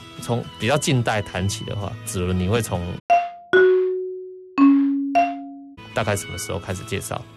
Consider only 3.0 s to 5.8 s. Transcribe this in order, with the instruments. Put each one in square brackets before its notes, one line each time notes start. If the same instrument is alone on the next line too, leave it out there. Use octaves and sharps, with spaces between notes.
[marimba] F5
F#4
C#4
F5